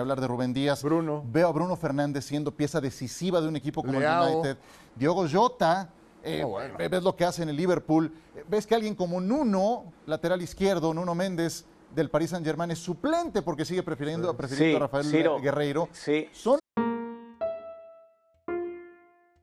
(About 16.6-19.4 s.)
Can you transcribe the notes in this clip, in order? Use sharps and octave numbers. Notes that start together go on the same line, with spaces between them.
A#3
E5
F4